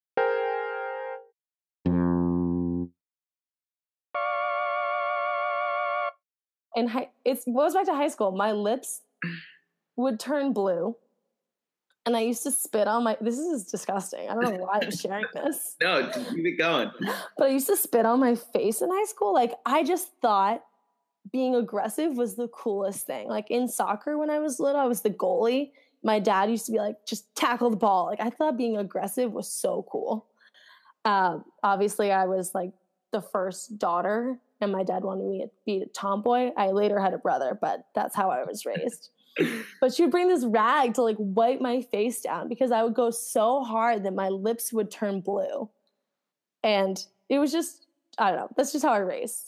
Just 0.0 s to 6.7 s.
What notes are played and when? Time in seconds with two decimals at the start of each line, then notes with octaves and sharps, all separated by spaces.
0.17 G#4 A#4 C5 G5 G#5
1.86 F2
4.15 D5 F5 C#6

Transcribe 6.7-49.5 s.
And it goes back to high school. My lips would turn blue. And I used to spit on my. This is disgusting. I don't know why I'm sharing this. no, keep it going. But I used to spit on my face in high school. Like I just thought being aggressive was the coolest thing. Like in soccer when I was little, I was the goalie. My dad used to be like, just tackle the ball. Like I thought being aggressive was so cool. Um, obviously, I was like the first daughter, and my dad wanted me to be a tomboy. I later had a brother, but that's how I was raised. But she would bring this rag to like wipe my face down because I would go so hard that my lips would turn blue. And it was just, I don't know, that's just how I raised.